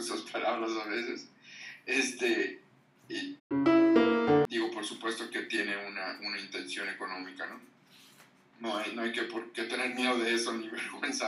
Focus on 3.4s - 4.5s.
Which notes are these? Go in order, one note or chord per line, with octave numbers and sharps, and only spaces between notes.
C#3
E4
A#3
D3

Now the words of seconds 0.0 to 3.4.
esas palabras a veces este y